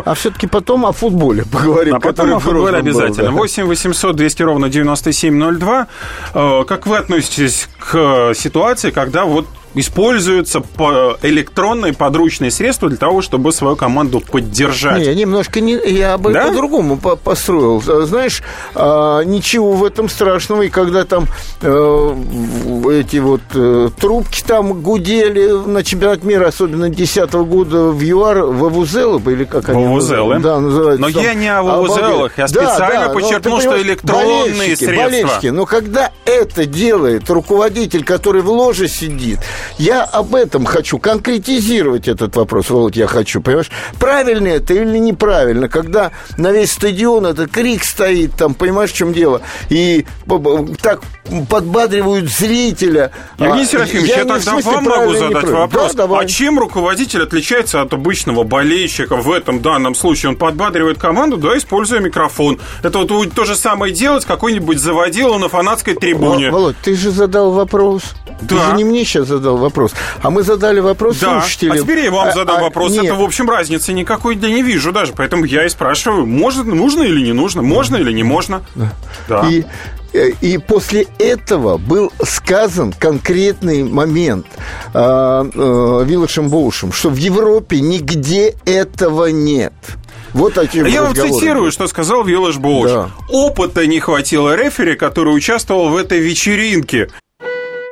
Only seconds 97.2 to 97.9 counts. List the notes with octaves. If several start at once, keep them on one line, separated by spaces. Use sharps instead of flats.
B4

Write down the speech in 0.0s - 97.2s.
А все-таки потом о футболе поговорим. А потом о футболе обязательно. Был, да. 8 800 200 ровно 9702. Э, как вы относитесь к ситуации, когда вот используются электронные подручные средства для того, чтобы свою команду поддержать. Не, немножко не, я бы да? по-другому по построил. Знаешь, а, ничего в этом страшного. И когда там э, эти вот э, трубки там гудели на чемпионат мира, особенно 10 года в ЮАР, в Авузелы, или как они Вавузелы. Да, называются. Но там, я не о Вавузелах, я специально да, подчеркнул, что электронные болельщики, средства. Болельщики. Но когда это делает руководитель, который в ложе сидит, я об этом хочу конкретизировать этот вопрос, Володь, я хочу, понимаешь? Правильно это или неправильно, когда на весь стадион этот крик стоит, там, понимаешь, в чем дело, и так подбадривают зрителя. Евгений а, Серафимович, я, я тогда вам могу задать вопрос. Да, а чем руководитель отличается от обычного болельщика в этом данном случае? Он подбадривает команду, да, используя микрофон. Это вот то же самое делать какой-нибудь заводила на фанатской трибуне. Володь, ты же задал вопрос. Да. Ты же не мне сейчас задал вопрос, а мы задали вопрос да. слушателям. А теперь я вам а, задам а, вопрос. Нет. Это, в общем, разницы никакой я не вижу даже. Поэтому я и спрашиваю, может, нужно или не нужно, можно или не можно. Да. да. И э, и после этого был сказан конкретный момент э, э, Виллашем Боушем, что в Европе нигде этого нет. Вот такие Я вам цитирую, что сказал Виллаж Боуш. Да. Опыта не хватило рефери, который участвовал в этой вечеринке.